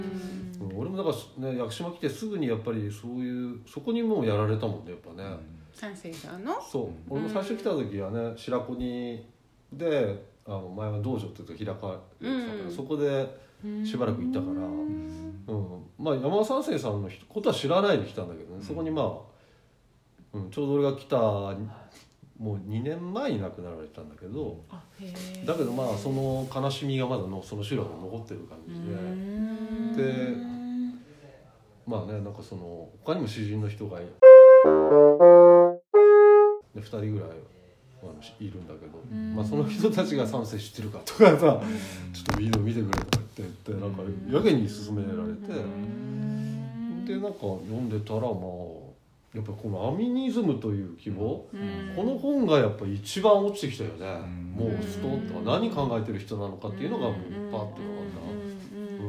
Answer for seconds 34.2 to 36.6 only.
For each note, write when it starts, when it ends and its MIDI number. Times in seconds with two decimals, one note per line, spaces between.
34.23 34.59 72
34.65 34.87 39
34.90 35.11 50
35.20 35.66 53
35.95 36.50 68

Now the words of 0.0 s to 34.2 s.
うん。俺もだから、ね、屋久島来てすぐにやっぱりそういうそこにもうやられたもんねやっぱね、三世さんの？そう。俺も最初来た時はね白子にであの前は道場っていうと開かれてたから、うん。そこでしばらく行ったから、うん。うん、まあ山田三世さんのことは知らないで来たんだけどね、そこにまあ、うん、ちょうど俺が来たもう2年前に亡くなられたんだけど。だけどまあその悲しみがまだのその集落に残ってる感じで。でまあねなんかその他にも詩人の人が、ね、